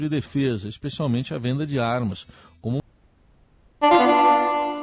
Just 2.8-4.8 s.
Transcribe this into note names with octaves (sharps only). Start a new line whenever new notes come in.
D4
F4
B3
D4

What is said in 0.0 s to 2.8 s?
de defesa, especialmente a venda de armas, como